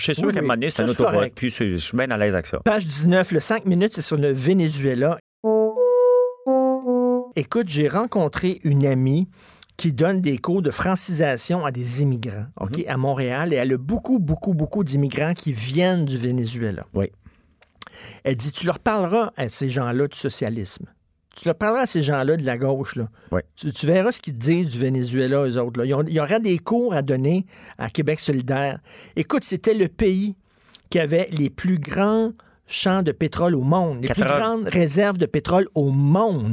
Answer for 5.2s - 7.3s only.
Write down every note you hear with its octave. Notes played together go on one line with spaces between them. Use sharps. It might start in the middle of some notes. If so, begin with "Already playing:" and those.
A3
B4
C4
B3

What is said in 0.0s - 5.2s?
C'est sûr Oui, qu'à un oui, moment donné, c'est c'est autoroute. Puis je suis bien à l'aise avec ça. Page 19, le 5 minutes, c'est sur le Venezuela.